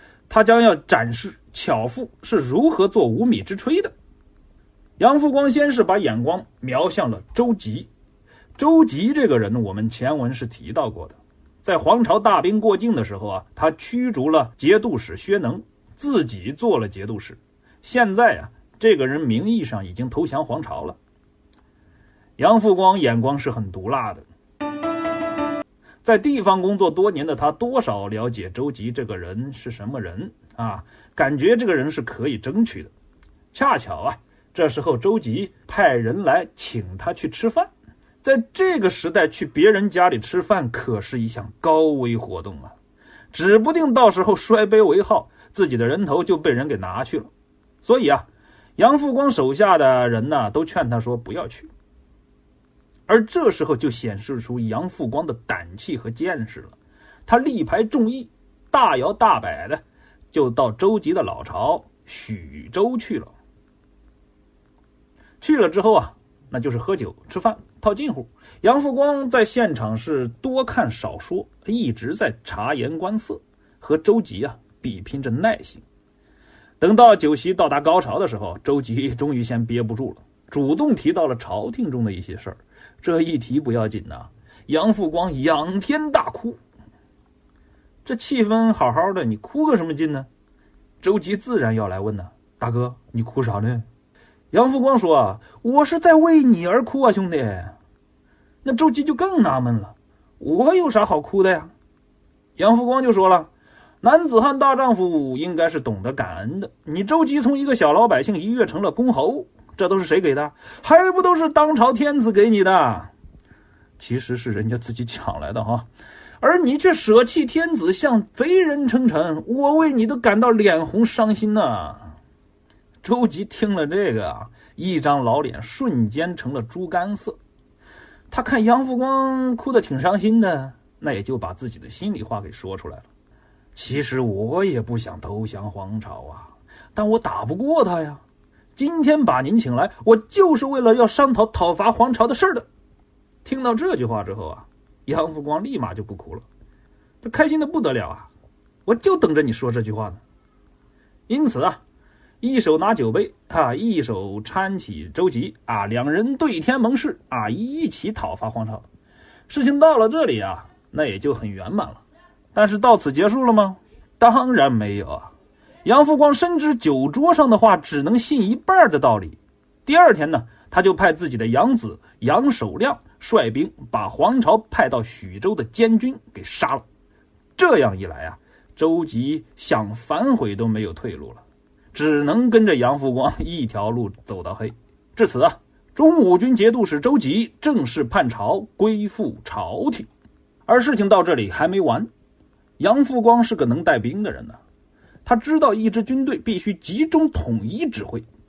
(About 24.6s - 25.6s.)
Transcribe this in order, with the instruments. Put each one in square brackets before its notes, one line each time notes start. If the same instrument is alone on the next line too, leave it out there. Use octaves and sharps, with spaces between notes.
[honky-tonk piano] D4
E4
E4
E4
D4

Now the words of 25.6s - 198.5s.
在地方工作多年的他，多少了解周吉这个人是什么人啊？感觉这个人是可以争取的。恰巧啊，这时候周吉派人来请他去吃饭。在这个时代去别人家里吃饭，可是一项高危活动啊，指不定到时候摔杯为号，自己的人头就被人给拿去了。所以啊，杨富光手下的人呢，都劝他说不要去。而这时候就显示出杨富光的胆气和见识了，他力排众议，大摇大摆的就到周吉的老巢许州去了。去了之后啊。那就是喝酒吃饭套近乎。杨富光在现场是多看少说，一直在察言观色，和周吉啊比拼着耐性。等到酒席到达高潮的时候，周吉终于先憋不住了，主动提到了朝廷中的一些事儿。这一提不要紧呐，杨富光仰天大哭。这气氛好好的，你哭个什么劲呢？周吉自然要来问呢，大哥，你哭啥呢？杨富光说：“啊，我是在为你而哭啊，兄弟。”那周吉就更纳闷了：“我有啥好哭的呀？”杨复光就说了：“男子汉大丈夫应该是懂得感恩的。你周吉从一个小老百姓一跃成了公侯，这都是谁给的？还不都是当朝天子给你的？其实是人家自己抢来的哈，而你却舍弃天子，向贼人称臣，我为你都感到脸红伤心呐。”周吉听了这个啊，一张老脸瞬间成了猪肝色。他看杨富光哭得挺伤心的，那也就把自己的心里话给说出来了。其实我也不想投降皇朝啊，但我打不过他呀。今天把您请来，我就是为了要商讨讨伐皇朝的事儿的。听到这句话之后啊，杨富光立马就不哭了，他开心的不得了啊！我就等着你说这句话呢。因此啊。一手拿酒杯啊，一手搀起周吉啊，两人对天盟誓啊，一起讨伐皇朝。事情到了这里啊，那也就很圆满了。但是到此结束了吗？当然没有啊！杨复光深知酒桌上的话只能信一半的道理。第二天呢，他就派自己的养子杨守亮率兵把皇朝派到许州的监军给杀了。这样一来啊，周吉想反悔都没有退路了。只能跟着杨复光一条路走到黑。至此啊，中武军节度使周吉正式叛朝，归附朝廷。而事情到这里还没完，杨复光是个能带兵的人呢，他知道一支军队必须集中统一指挥，